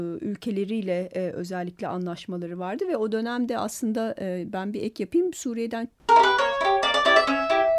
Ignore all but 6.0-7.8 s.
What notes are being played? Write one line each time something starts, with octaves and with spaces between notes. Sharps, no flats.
A#4
E4
G4 B4
A#3 C#5
E4
G4
A#3 D5
D5
E4 G4 D5
E5
C#4 E5
E4 G4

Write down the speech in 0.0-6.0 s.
ülkeleriyle e, özellikle anlaşmaları vardı ve o dönemde aslında e, ben bir ek yapayım Suriye'den